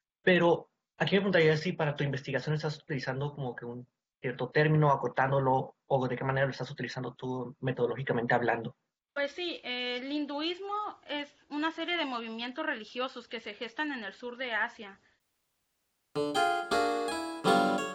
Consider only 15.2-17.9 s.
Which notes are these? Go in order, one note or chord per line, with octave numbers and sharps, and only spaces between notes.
D3
F4 G#4 G5
A#3 D4 F#4 G#4
E4 G#5
D3 F#3 G3 B3 F4 C#6
C#5